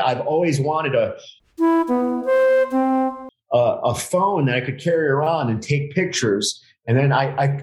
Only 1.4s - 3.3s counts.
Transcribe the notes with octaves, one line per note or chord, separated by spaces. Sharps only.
E4
B3
C5
C4